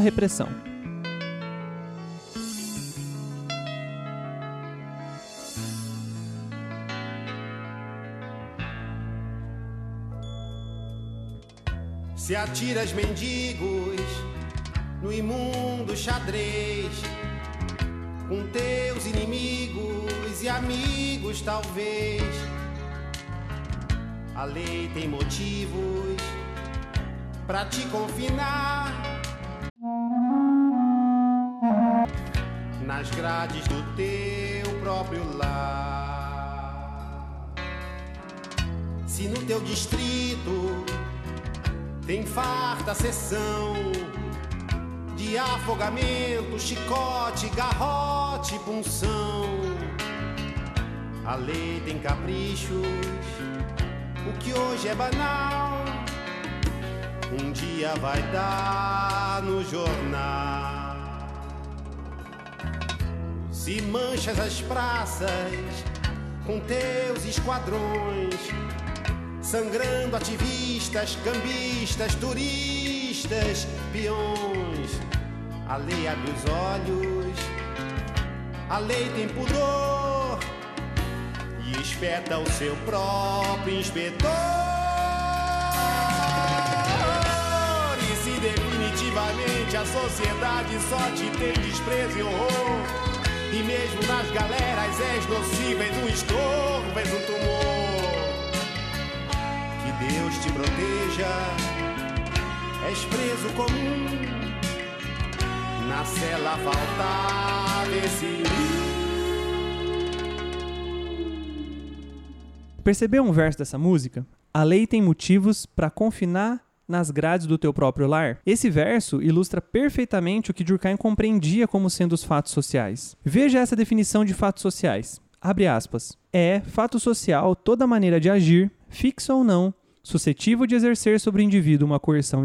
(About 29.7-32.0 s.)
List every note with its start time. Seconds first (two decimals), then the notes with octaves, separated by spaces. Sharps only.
29.78 A#3
30.09 B3
30.20 B3
30.30 C#4
30.70 B3
31.61 A#3
31.70 G#3
31.81 A#3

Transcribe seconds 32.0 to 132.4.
nas grades do teu próprio lar. Se no teu distrito tem farta sessão de afogamento, chicote, garrote, punção. A lei tem caprichos, o que hoje é banal, um dia vai dar no jornal. Se manchas as praças com teus esquadrões, sangrando ativistas, cambistas, turistas, peões. A lei abre os olhos, a lei tem pudor e espeta o seu próprio inspetor. E se definitivamente a sociedade só te tem desprezo e horror, e mesmo nas galeras és nocivo, és um estorvo, és um tumor. Que Deus te proteja, és preso comum na cela faltar desse Percebeu um verso dessa música? A lei tem motivos para confinar nas grades do teu próprio lar? Esse verso ilustra perfeitamente o que Durkheim compreendia como sendo os fatos sociais. Veja essa definição de fatos sociais. Abre aspas. É fato social toda maneira de agir, fixa ou não, suscetível de exercer sobre o indivíduo uma coerção